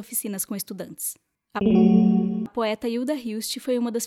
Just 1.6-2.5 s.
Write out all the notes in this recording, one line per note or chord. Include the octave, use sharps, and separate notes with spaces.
F#3 G3 A3 F#4